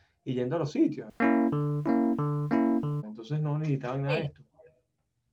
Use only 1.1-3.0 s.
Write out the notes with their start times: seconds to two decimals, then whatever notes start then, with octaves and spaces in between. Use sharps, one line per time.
1.20 A#3 C#4 E4
1.52 D3
1.86 A#3 C#4 E4
2.19 D3
2.51 A#3 C#4 E4
2.83 D3